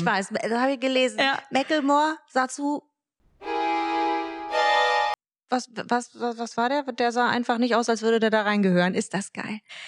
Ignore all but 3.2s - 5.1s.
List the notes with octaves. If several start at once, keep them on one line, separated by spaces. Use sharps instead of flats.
E4 G4 G#4 A#4
B4 D5 D#5 F5 G#5 A5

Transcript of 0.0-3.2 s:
Ich weiß, da habe ich gelesen. Ja. Macklemore sah zu,